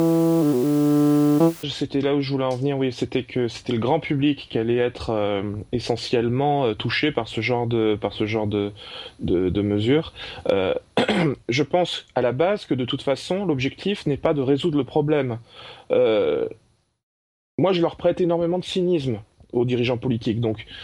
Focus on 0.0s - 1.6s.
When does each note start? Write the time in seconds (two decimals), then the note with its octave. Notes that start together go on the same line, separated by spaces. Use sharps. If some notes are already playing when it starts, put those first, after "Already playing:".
Already playing: E3
0.43 D3
0.53 B2
0.63 D3
1.40 E3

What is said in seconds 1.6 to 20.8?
C'était là où je voulais en venir. Oui, c'était que c'était le grand public qui allait être euh, essentiellement euh, touché par ce genre de par ce genre de de, mesures. je pense à la base que de toute façon, l'objectif n'est pas de résoudre le problème. moi, je leur prête énormément de cynisme aux dirigeants politiques. Donc